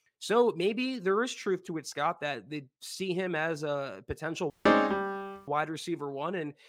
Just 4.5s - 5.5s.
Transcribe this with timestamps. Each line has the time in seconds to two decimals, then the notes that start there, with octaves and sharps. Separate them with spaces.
4.65 G#3 C4 C#4 D#4 C5 D5
4.90 G3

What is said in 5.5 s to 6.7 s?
wide receiver one. And